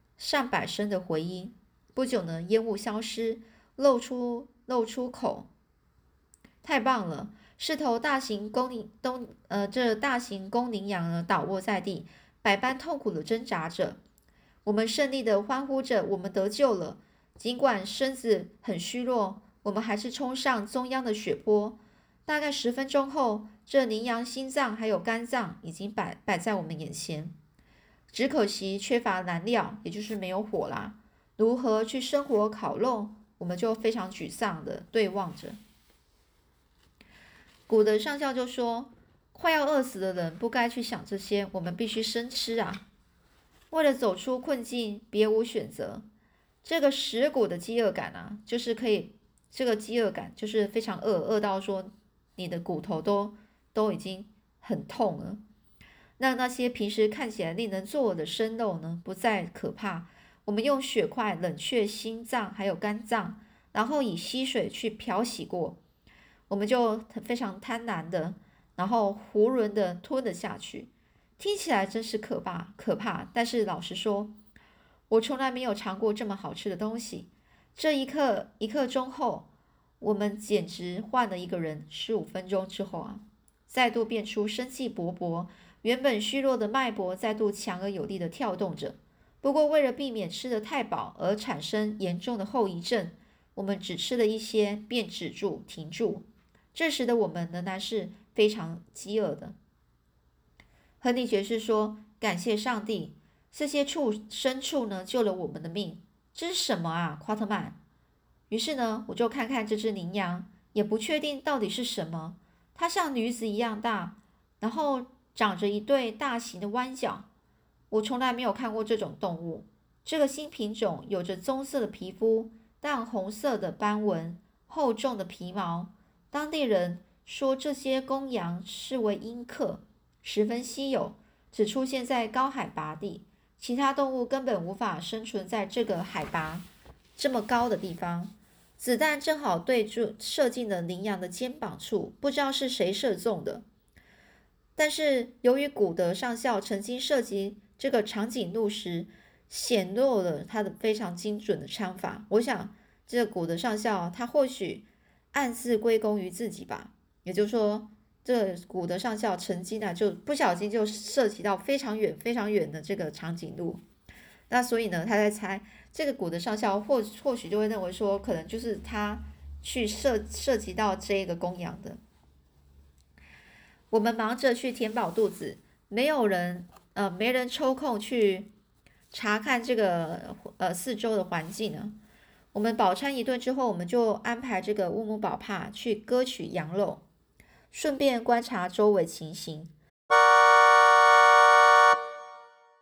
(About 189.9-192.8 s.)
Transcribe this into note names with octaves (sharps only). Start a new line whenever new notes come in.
A#4 D5 F#5 C#6